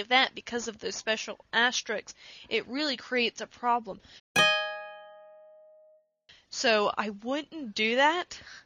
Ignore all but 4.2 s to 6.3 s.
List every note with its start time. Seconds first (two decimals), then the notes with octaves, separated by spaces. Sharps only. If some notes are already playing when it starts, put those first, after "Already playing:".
4.36 D#5 G#5